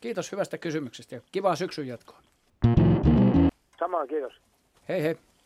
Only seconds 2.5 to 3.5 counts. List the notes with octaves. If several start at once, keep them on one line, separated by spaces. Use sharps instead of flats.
A#2
C2 A2 D#3 F3
C#2 D#3 A#3
B2 G3
E2 E3 C#4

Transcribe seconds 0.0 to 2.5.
kiitos hyvästä kysymyksestä ja kivaa syksyn jatkoa.